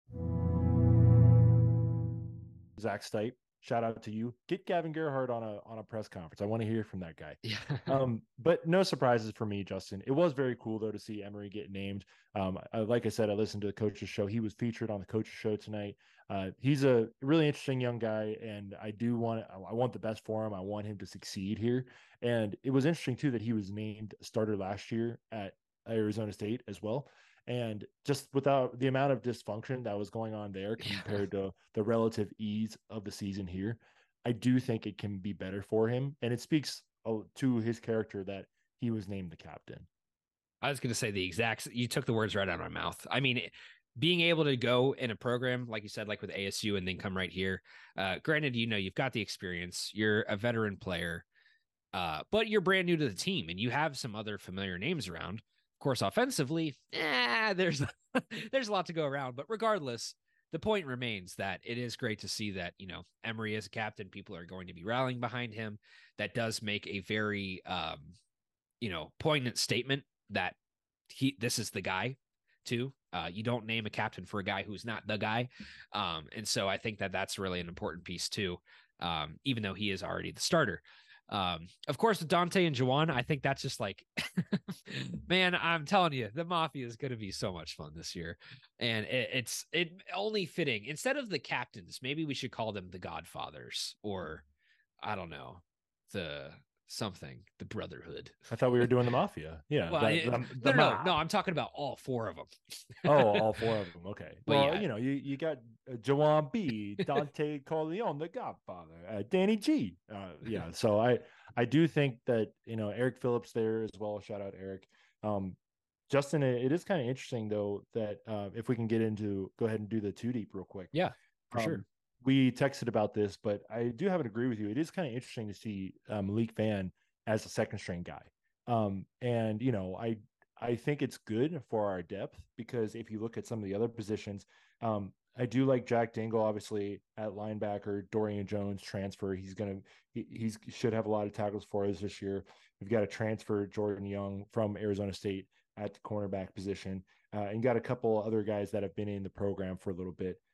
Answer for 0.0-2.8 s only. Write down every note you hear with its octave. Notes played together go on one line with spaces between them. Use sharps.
F1 F#2 A#2 E3 B3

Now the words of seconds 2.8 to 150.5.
Zach Stipe, shout out to you. Get Gavin Gerhardt on a on a press conference. I want to hear from that guy. Yeah. um, but no surprises for me, Justin. It was very cool though to see Emory get named. Um, I, like I said, I listened to the coach's show. He was featured on the coach's show tonight. Uh, he's a really interesting young guy, and I do want I want the best for him. I want him to succeed here. And it was interesting too that he was named starter last year at Arizona State as well. And just without the amount of dysfunction that was going on there compared yeah. to the relative ease of the season here, I do think it can be better for him. And it speaks uh, to his character that he was named the captain. I was going to say the exact, you took the words right out of my mouth. I mean, being able to go in a program, like you said, like with ASU and then come right here. Uh, granted, you know, you've got the experience, you're a veteran player, uh, but you're brand new to the team and you have some other familiar names around course, offensively, eh, there's there's a lot to go around. But regardless, the point remains that it is great to see that you know Emory is a captain, people are going to be rallying behind him. That does make a very um, you know poignant statement that he this is the guy too. Uh, you don't name a captain for a guy who's not the guy, um, and so I think that that's really an important piece too. Um, even though he is already the starter. Um, of course, with Dontay and Jowon, I think that's just like, man, I'm telling you, the Mafia is going to be so much fun this year, and it, it's it only fitting. Instead of the captains, maybe we should call them the Godfathers, or I don't know, the something, the Brotherhood. I thought we were doing the Mafia. Yeah. Well, the, the, the no, no, no, I'm talking about all four of them. oh, all four of them. Okay. But well, yeah. you know, you, you got uh, Jowon B, Dontay Corleone, the Godfather, uh, Danny G. Uh, yeah. So I I do think that you know Eric Phillips there as well. Shout out Eric. Um, Justin, it is kind of interesting though that uh, if we can get into go ahead and do the two deep real quick. Yeah, for um, sure we texted about this, but I do have to agree with you. It is kind of interesting to see um, Malik Vann as a second string guy. Um, and you know, I I think it's good for our depth because if you look at some of the other positions, um, I do like Jack Dingle, obviously at linebacker. Dorian Jones transfer. He's gonna he he's, should have a lot of tackles for us this year. We've got a transfer Jordan Young from Arizona State at the cornerback position, uh, and got a couple other guys that have been in the program for a little bit